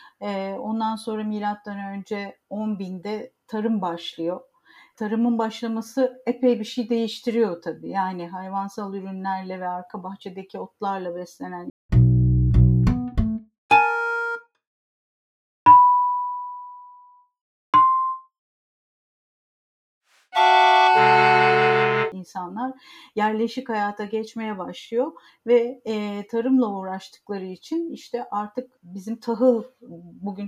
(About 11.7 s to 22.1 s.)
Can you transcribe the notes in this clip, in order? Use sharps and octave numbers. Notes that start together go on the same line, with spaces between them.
B1
B1
B3
A3
A#4 G#5 A5
B5
C6
F#4 E5 F5 A5 C#6 D6
C3 G#3 A4